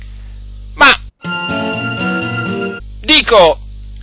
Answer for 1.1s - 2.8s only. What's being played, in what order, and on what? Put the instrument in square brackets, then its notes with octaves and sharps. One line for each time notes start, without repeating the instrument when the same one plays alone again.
[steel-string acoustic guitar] F3 [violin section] F6
[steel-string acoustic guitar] A3 C#4 F4
[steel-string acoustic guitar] A#2 [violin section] F6
[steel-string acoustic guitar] F#3 B3 E4
A#2
G3 A#3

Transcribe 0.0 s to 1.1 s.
Ma